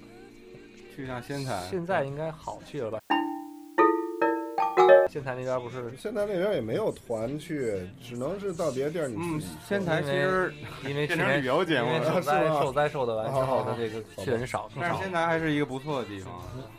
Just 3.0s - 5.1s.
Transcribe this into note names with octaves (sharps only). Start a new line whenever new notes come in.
D4 E4 G5 B5
E4 F4 G#4 A4
E4 A#4 D5
G5 A5 D6
F#4 A#4 F#5 G#5 D6 E6
A#4 C#5 D#5